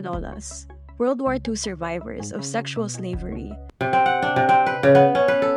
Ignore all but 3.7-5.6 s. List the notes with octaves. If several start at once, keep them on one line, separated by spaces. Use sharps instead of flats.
C3
C4
F#5
D4
C3
C4
B4
C#3
B3
C#4
B4
A4